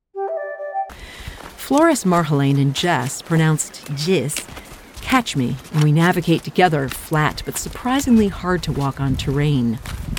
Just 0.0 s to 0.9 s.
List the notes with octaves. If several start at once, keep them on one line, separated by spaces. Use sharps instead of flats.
G4
E5
D5
D5
G5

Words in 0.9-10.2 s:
Flores Marjolaine and Jess, pronounced Jis, catch me, and we navigate together flat but surprisingly hard to walk on terrain.